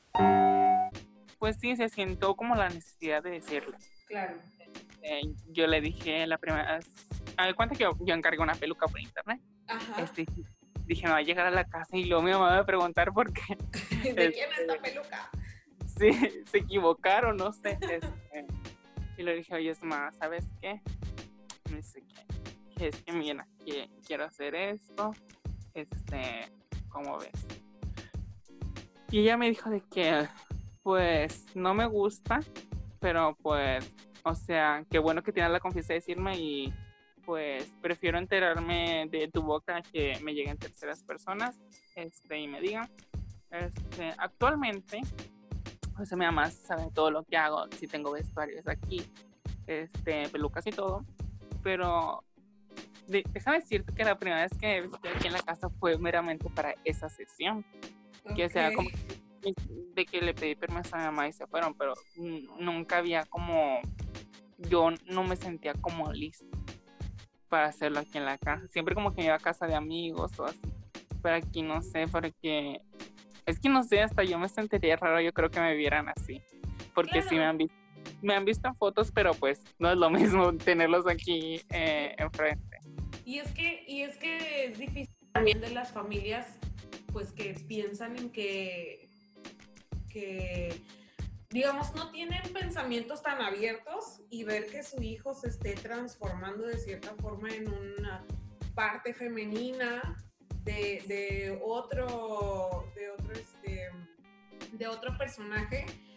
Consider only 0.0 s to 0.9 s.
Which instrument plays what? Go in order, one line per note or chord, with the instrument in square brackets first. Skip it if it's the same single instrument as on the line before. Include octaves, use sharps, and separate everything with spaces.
[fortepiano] G2 A#5 [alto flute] F#5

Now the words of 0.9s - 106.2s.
pues sí, se siento como la necesidad de decirle. Claro. Este, yo le dije la primera vez, a ver, cuenta que yo, yo encargué una peluca por internet. Ajá. Este, dije, no, va a llegar a la casa y luego mi mamá me va a preguntar por qué. ¿De quién es esta peluca? Sí, se equivocaron, no sé. Este, y le dije, oye, es más, ¿sabes qué? Me dice que, es que mira, que quiero hacer esto, este, ¿cómo ves? Y ella me dijo de que, pues, no me gusta, pero pues, o sea, qué bueno que tienes la confianza de decirme y pues prefiero enterarme de tu boca que me lleguen terceras personas este, y me digan. Este, actualmente o sea, mi mamá sabe todo lo que hago, si tengo vestuarios aquí, este, pelucas y todo, pero déjame decirte que la primera vez que estuve aquí en la casa fue meramente para esa sesión, que o sea, como de que le pedí permiso a mi mamá y se fueron, pero nunca había como, yo no me sentía como listo para hacerlo aquí en la casa, siempre como que me iba a casa de amigos o así, pero aquí no sé, porque es que no sé, hasta yo me sentiría raro, yo creo que me vieran así. Porque sí me han visto me han visto en fotos, pero pues no es lo mismo tenerlos aquí eh, enfrente. Y es que, y es que es difícil también de las familias, pues que piensan en que, que, digamos, no tienen pensamientos tan abiertos y ver que su hijo se esté transformando de cierta forma en una parte femenina de, otro, de otro, este, de otro personaje,